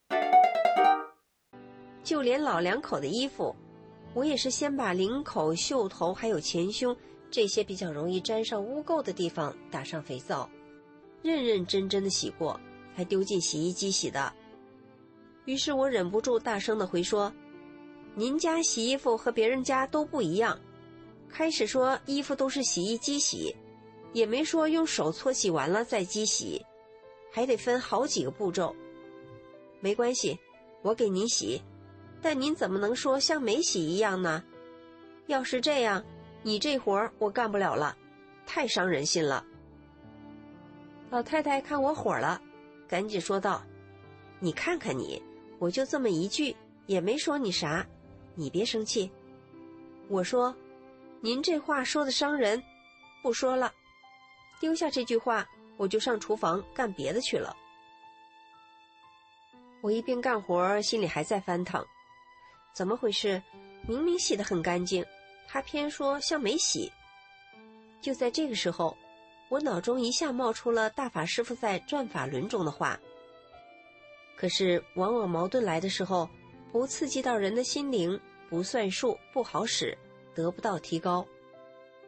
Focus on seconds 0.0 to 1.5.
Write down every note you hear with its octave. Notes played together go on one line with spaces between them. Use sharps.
D4 F#4 A4 E5
F5
F#5
F5
E5
F5
D#4 G4 A#4 F#5
G5